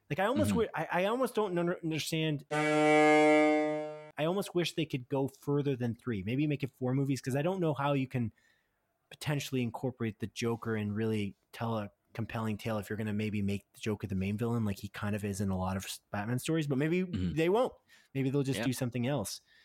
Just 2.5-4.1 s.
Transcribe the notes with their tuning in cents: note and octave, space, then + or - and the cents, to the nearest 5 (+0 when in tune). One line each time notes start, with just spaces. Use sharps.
D#3 -40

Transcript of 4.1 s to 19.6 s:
I almost wish they could go further than three. Maybe make it four movies because I don't know how you can potentially incorporate the Joker and really tell a compelling tale if you're going to maybe make the Joker the main villain, like he kind of is in a lot of Batman stories. But maybe Mhm. they won't. Maybe they'll just do something else.